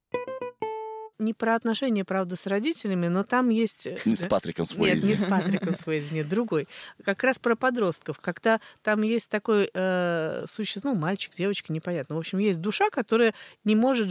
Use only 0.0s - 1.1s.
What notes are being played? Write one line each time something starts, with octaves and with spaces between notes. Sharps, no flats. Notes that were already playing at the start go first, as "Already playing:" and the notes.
B4
C5
B4
A4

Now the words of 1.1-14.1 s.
не про отношения, правда, с родителями, но там есть... э, Не с Патриком Нет, Суэйзи. не с Патриком Суэйзи, нет, другой. Как раз про подростков. Когда там есть такой э, существо, ну, мальчик, девочка, непонятно. В общем, есть душа, которая не может